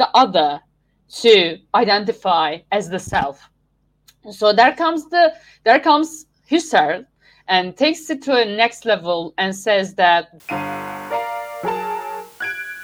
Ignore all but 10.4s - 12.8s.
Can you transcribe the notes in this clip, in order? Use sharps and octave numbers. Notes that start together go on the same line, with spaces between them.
G1 D3 F5 D#7
A#4 D5 F5 A#5
F#3 G#4 A#4 A5
F#6 G#6 D7